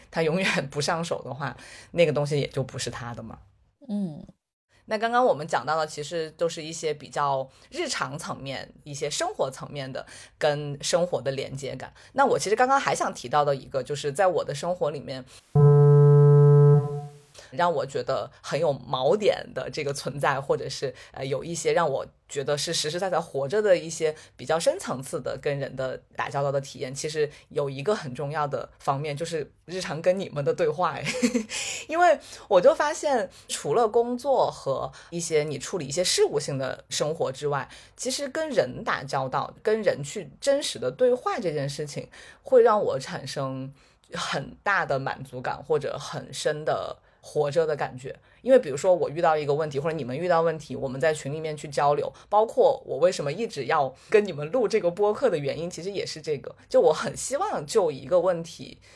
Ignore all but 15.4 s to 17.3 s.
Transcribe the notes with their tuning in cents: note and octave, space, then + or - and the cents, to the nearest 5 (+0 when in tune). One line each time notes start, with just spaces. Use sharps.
D3 -25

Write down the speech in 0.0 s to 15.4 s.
他永远不上手的话，那个东西也就不是他的嘛。嗯。那刚刚我们讲到的，其实都是一些比较日常层面、一些生活层面的跟生活的连接感。那我其实刚刚还想提到的一个，就是在我的生活里面，